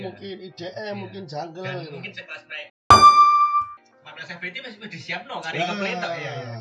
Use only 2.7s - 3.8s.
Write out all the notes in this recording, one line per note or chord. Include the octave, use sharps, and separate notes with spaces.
D6